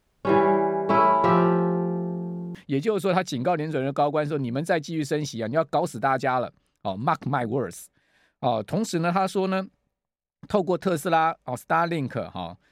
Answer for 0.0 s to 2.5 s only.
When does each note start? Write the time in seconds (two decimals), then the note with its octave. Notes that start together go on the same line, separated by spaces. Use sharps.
0.25 E3 G3 C#4
0.89 A3 C#4 E4
1.24 F3 G4 E5